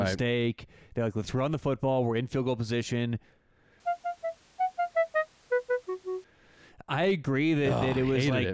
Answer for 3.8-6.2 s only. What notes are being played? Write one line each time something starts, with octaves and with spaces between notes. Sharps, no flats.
F5
F5
E5
F#5
F5
E5
D#5
B4
B4
F#4
F#4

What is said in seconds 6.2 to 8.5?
I agree that, Oh, that it was like it, man.